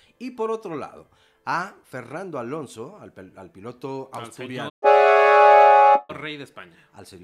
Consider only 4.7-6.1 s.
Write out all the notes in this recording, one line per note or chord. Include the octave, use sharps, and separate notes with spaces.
G#4 C#5 D5 E5 F#5 G#5